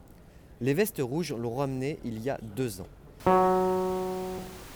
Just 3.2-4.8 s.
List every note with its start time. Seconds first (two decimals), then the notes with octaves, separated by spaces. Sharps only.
3.27 F#3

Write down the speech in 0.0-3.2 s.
Les vestes rouges l'ont ramené il y a deux ans.